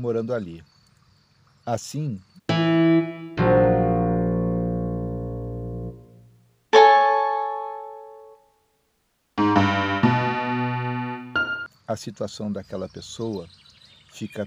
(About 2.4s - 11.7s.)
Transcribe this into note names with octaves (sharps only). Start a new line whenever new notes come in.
E3
A#1 F3 F#3
A4 C#5 G#5 A5
G#2
G2
B2
F6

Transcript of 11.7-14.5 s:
a situação daquela pessoa fica